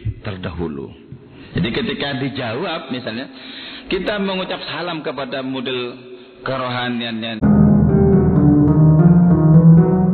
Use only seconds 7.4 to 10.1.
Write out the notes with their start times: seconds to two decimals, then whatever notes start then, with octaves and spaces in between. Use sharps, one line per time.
7.41 E1 D#2 C#3 G#3
7.89 G3
8.12 F#3
8.36 D3
8.68 D#3
8.99 F3
9.30 D#3
9.54 E3
9.77 F#3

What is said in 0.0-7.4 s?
terdahulu. Jadi ketika dijawab misalnya kita mengucap salam kepada model kerohaniannya